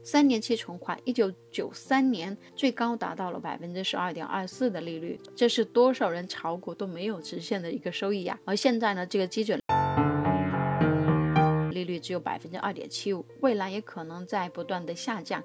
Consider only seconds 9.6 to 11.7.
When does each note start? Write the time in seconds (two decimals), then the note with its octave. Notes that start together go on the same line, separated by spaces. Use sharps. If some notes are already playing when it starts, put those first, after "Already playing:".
9.69 F#1 A5
9.97 D3
10.25 F#2
10.53 F#1
10.81 D#3
11.08 D#2
11.36 D#3 G5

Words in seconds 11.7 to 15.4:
利率只有百分之二点七五，未来也可能在不断的下降。